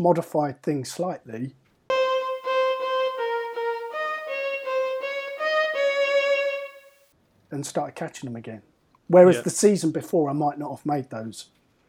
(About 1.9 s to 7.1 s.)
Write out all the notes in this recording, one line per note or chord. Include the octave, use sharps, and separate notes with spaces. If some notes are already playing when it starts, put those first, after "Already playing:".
Already playing: C5
C5
C5
A#4
A#4
D#5
C#5
C5
C#5
D#5
C#5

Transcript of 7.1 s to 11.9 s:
and started catching them again Whereas Yeah. the season before, I might not have made those